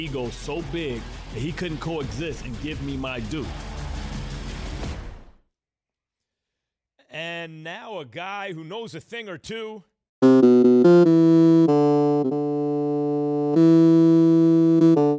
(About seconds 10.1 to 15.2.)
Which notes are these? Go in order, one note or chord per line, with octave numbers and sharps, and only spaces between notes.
C3
B2
B2
F3
E3
D3
C3
D3
E3
E3
D3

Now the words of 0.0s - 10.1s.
ego so big that he couldn't coexist and give me my due. And now a guy who knows a thing or two